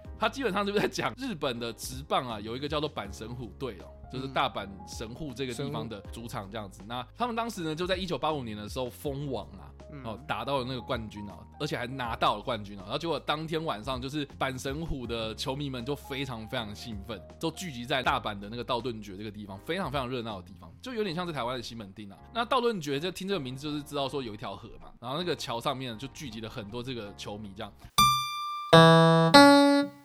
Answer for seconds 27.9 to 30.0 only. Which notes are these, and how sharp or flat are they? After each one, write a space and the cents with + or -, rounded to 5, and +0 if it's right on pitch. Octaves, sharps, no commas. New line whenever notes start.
D6 +15
E3 -10
C#4 +35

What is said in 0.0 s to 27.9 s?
他基本上就是在讲日本的职棒啊，有一个叫做阪神虎队哦。就是大阪神户这个地方的主场这样子，那他们当时呢就在一九八五年的时候封王啊，哦打到了那个冠军啊，而且还拿到了冠军啊，然后结果当天晚上就是阪神虎的球迷们就非常非常兴奋，都聚集在大阪的那个道顿崛这个地方，非常非常热闹的地方，就有点像是台湾的西门町啊。那道顿崛就听这个名字就是知道说有一条河嘛，然后那个桥上面就聚集了很多这个球迷这样，